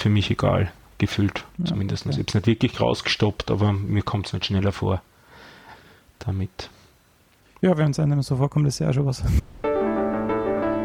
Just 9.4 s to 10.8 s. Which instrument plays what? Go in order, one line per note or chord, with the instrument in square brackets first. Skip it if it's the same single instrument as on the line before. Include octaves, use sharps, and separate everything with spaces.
[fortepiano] D4 A4
G4
A3
E4
A2 D4 G4
A2
A2 E4 A4
D4 G4
D4
A2 E4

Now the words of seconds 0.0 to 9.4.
für mich egal, gefühlt ja, zumindest. Okay. Ich habe es nicht wirklich rausgestoppt, aber mir kommt es nicht schneller vor. Damit. Ja, wenn es einem so vorkommt, ist ja auch schon was.